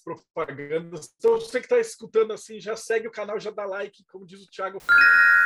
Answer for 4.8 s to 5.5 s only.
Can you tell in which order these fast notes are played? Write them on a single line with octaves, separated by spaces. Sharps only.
F6 G#6 F#6 D#7 A#6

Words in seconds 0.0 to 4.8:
propagandas. Então, você que está escutando assim, já segue o canal, já dá like, como diz o Thiago,